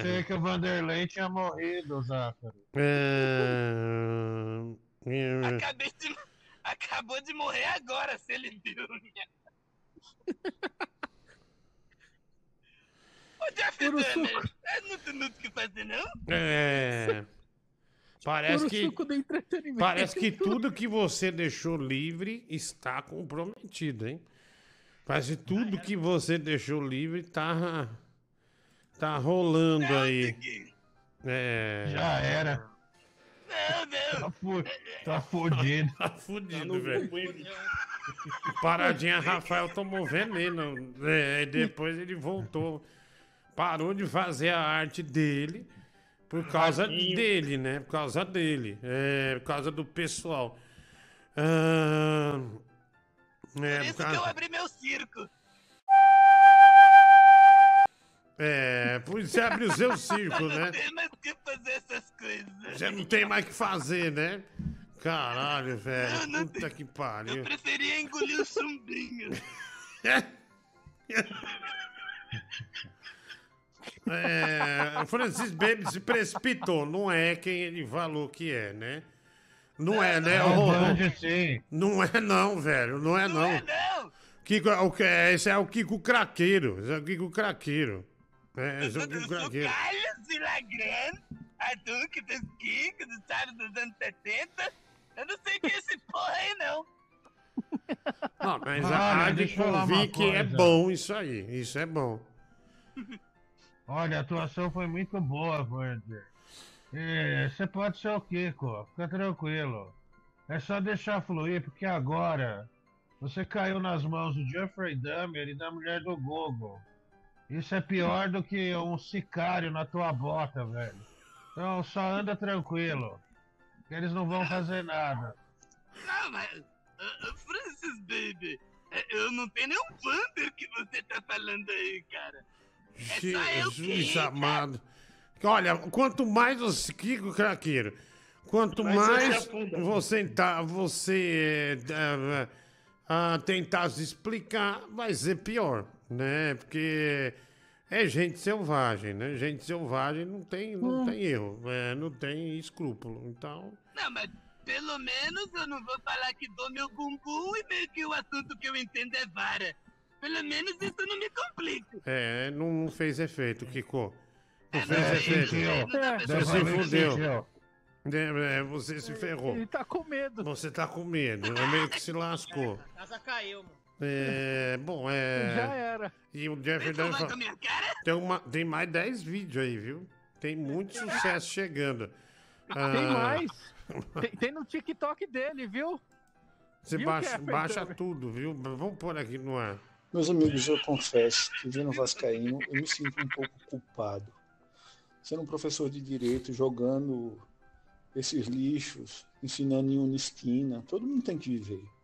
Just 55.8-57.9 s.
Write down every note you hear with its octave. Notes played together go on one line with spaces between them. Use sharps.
G5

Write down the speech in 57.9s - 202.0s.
É, por isso você abriu o seu circo, Não né? tem mais o que fazer essas coisas. Já não tem mais o que fazer, né? Caralho, velho. Não, não Puta que pariu. Eu preferia engolir o chumbinho. É, o Francis Baby se precipitou. Não é quem ele falou que é, né? Não é, né? ô, Não é não, velho. Não é não. Não! Kiko, o que é? Esse é o Kiko Craqueiro. Esse é o Kiko Craqueiro. É, é o Kiko Craqueiro. Carlos Villagrán, a Duque dos Kikos, do sábado dos anos 70. Eu não sei quem é esse porra aí, não. Não, mas Olha, a uma convir que é bom isso aí. Isso é bom. Olha, a atuação foi muito boa, Vander. E Você pode ser o Kiko, fica tranquilo. É só deixar fluir, porque agora você caiu nas mãos do Jeffrey Dahmer e da mulher do Google. Isso é pior do que um sicário na tua bota, velho. Então só anda tranquilo. Que eles não vão fazer nada. Não, mas. ah, ah, Francis Baby, eh, eu não tenho nenhum Wander que você tá falando aí, cara. É só eu Jesus que. amado. Olha, quanto mais você. Kiko Craqueiro. Quanto Mas mais você tá, você eh, ah, tentar se explicar, vai ser pior, né? Porque É gente selvagem, né? Gente selvagem não tem, não Hum. tem erro, é, não tem escrúpulo. Então, Não, mas pelo menos eu não vou falar que dou meu bumbum e meio que o assunto que eu entendo é vara. Pelo menos isso não me complica. é, não, não fez efeito, Kiko. Não É, fez não, efeito. Você É, se fudeu. É, é, você se ferrou. Ele tá com medo. Você tá com medo, é meio que se lascou. A casa caiu, mano. É, bom, é. Já era. E o fala- minha cara? tem, uma, tem mais 10 vídeos aí, viu? Tem muito sucesso chegando. Tem Ah, mais. Tem, tem no TikTok dele, viu? Você Viu, baixa, baixa tudo, viu? Vamos pôr aqui no ar. Meus amigos, eu confesso que vendo Vascaíno, eu me sinto um pouco culpado. Sendo um professor de direito, jogando esses lixos, ensinando em uma esquina, todo mundo tem que viver,